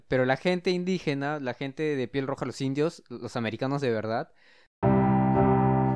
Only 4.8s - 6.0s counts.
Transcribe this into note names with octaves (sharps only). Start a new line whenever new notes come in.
C2 C3 G3
C2 C3 G3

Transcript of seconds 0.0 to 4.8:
Pero la gente indígena, la gente de piel roja, los indios, los americanos de verdad,